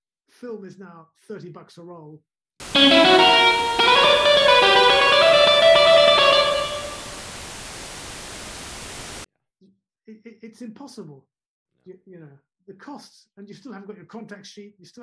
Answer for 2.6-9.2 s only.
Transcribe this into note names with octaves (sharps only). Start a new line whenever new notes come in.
C#4
E4
F#4
A#4
A#4
B4
C#5
D5
D5
C#5
B4
G4
B4
C#5
C#5
D5
E5
D5
D5
E5
D5
E5
D5
D5
C#5
D5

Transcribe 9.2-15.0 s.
yeah. It, it, it's impossible, No. you, you know, the costs, and you still haven't got your contact sheet, you still